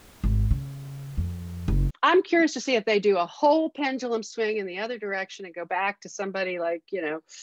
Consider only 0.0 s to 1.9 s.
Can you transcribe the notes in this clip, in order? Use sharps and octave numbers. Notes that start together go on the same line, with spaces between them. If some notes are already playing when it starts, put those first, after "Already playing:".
G#1
C#3
F2
F#1